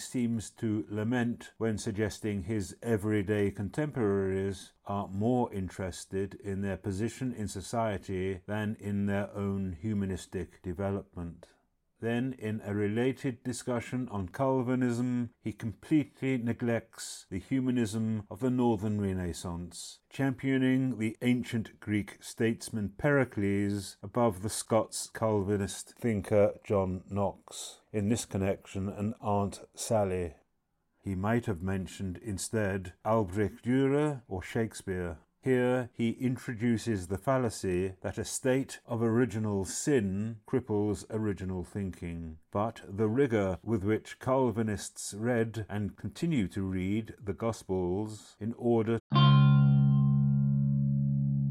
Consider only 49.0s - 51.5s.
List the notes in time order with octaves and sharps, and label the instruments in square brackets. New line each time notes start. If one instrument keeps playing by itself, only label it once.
[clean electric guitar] C#2 F4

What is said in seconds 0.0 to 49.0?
seems to lament when suggesting his everyday contemporaries are more interested in their position in society than in their own humanistic development. Then, in a related discussion on Calvinism, he completely neglects the humanism of the Northern Renaissance, championing the ancient Greek statesman Pericles above the Scots Calvinist thinker John Knox. In this connection, an Aunt Sally. He might have mentioned instead Albrecht Dürer or Shakespeare. Here he introduces the fallacy that a state of original sin cripples original thinking. But the rigour with which Calvinists read and continue to read the Gospels in order